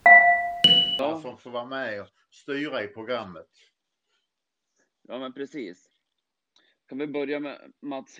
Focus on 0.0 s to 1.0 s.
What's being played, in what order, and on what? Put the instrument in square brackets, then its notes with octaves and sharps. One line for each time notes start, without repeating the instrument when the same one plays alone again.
[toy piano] F5
[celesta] F#7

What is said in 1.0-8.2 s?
ja. som får vara med och styra i programmet. Ja, men precis. Kan vi börja med Mats